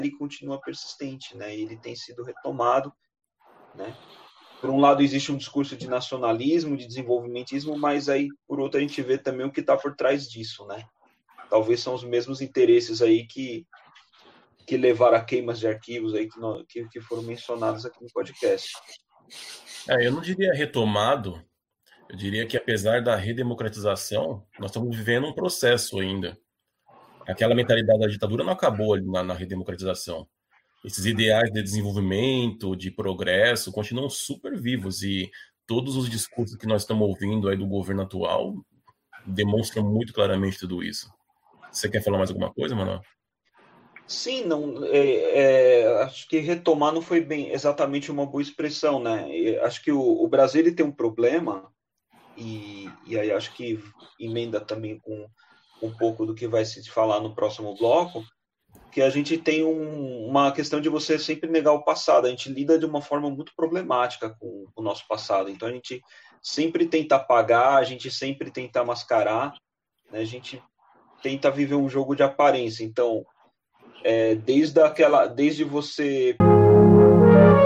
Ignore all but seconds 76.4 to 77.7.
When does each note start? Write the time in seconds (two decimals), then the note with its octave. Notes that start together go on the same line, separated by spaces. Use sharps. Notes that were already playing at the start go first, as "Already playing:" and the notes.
Already playing: G#2 F3 G#3 G#4
76.58 G#2 F3 G#3
76.89 G#2 F3 G#3
77.19 G#2 F3 G#3 A#4
77.35 D5
77.50 C#5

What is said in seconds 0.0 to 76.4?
ele continua persistente, né? Ele tem sido retomado, né? Por um lado existe um discurso de nacionalismo, de desenvolvimentismo, mas aí por outro a gente vê também o que está por trás disso, né? Talvez são os mesmos interesses aí que que levaram a queimas de arquivos aí que, não, que, que foram mencionados aqui no podcast. É, eu não diria retomado, eu diria que apesar da redemocratização, nós estamos vivendo um processo ainda aquela mentalidade da ditadura não acabou ali na, na redemocratização. Esses ideais de desenvolvimento, de progresso, continuam super vivos e todos os discursos que nós estamos ouvindo aí do governo atual demonstram muito claramente tudo isso. Você quer falar mais alguma coisa, Manuel? Sim, não, é, é, acho que retomar não foi bem exatamente uma boa expressão, né? acho que o, o Brasil ele tem um problema e, e aí acho que emenda também com um pouco do que vai se falar no próximo bloco, que a gente tem um, uma questão de você sempre negar o passado. A gente lida de uma forma muito problemática com o nosso passado. Então a gente sempre tenta apagar, a gente sempre tenta mascarar, né? a gente tenta viver um jogo de aparência. Então, é, desde aquela, desde você